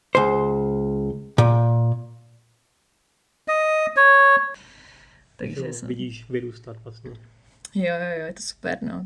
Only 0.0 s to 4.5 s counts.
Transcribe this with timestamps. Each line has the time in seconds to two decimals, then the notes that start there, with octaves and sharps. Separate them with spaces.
0.15 C#2 C5
1.38 A#2
3.48 D#5
3.96 C#5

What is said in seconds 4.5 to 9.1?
Takže Takže jsem... vidíš vyrůstat vlastně. Jo, jo, jo, je to super, no.